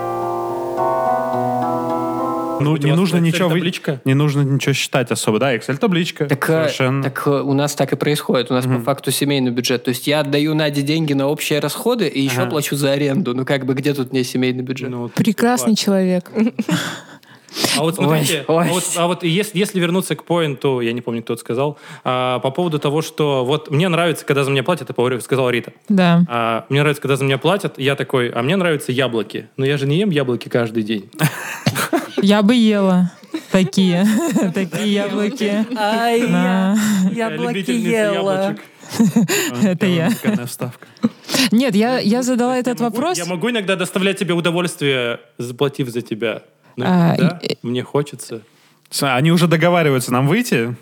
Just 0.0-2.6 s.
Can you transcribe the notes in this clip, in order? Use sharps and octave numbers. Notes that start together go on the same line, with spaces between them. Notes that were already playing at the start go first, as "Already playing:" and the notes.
Already playing: A#2 F3 F4 G4 D#5
A#3
C3
C3 F#4
B3
B2
E3
E3
C4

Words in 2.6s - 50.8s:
ну- не нужно ничего, вы- Excel-табличка? не нужно ничего считать особо, да, Excel-табличка, Так, э, совершенно. так э, у нас так и происходит. У нас по факту семейный бюджет. То есть я отдаю Наде деньги на общие расходы и еще Ага. плачу за аренду. Ну как бы где тут не семейный бюджет? Ну, вот Прекрасный человек. А вот смотрите, Ой, ой. а вот, а вот если, если вернуться к поинту, я не помню, кто это сказал, а, по поводу того, что вот мне нравится, когда за меня платят, это сказала Рита. Да. А, мне нравится, когда за меня платят, я такой, а мне нравятся яблоки. Но я же не ем яблоки каждый день. Я бы ела такие, такие яблоки. Ай, Да. Я любительница яблочек. Это я. Вставка. Нет, я, я задала этот Я могу- вопрос. Я могу иногда доставлять тебе удовольствие, заплатив за тебя. А, и- мне хочется. Они уже договариваются нам выйти.